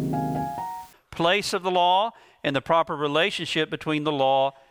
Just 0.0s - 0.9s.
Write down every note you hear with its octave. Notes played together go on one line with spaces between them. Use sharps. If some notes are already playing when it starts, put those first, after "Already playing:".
Already playing: C#2 C3 D#3 F#3 A#3
F5 G#5
F5 G#5
F#5 A#5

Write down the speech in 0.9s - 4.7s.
place of the law and the proper relationship between the law